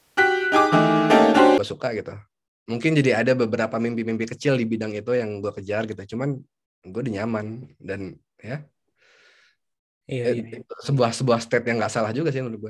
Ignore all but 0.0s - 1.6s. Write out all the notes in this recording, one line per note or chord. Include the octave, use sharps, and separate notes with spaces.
F#4 G4 F#6 B6
D#4 G4 G#4 D6
D#3 E3 A3 D#4
A3 A#3 C#4 D#4 G4 A4
C#4 D4 F#4 G4 C5